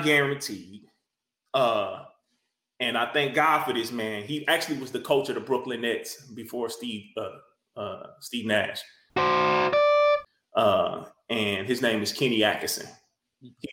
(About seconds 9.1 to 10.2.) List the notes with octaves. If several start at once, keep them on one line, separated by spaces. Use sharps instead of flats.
F#4 C5
D5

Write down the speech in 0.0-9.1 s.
guaranteed. Uh, and I thank God for this man. He actually was the coach of the Brooklyn Nets before Steve uh, uh, Steve Nash,